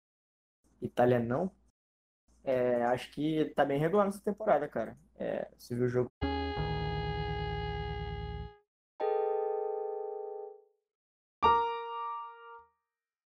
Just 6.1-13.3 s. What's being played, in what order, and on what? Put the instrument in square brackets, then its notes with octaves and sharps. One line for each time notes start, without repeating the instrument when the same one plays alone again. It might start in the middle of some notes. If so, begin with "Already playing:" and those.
[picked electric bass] D#2 C#4 [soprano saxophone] G#4
[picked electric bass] A1 D2 D#3
[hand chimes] G#4 A4 B4 D#5 G5 A5
[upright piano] A#4 A#5 D6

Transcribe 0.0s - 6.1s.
Italianão, é, acho que está bem regular nessa temporada, cara. É, você viu o jogo,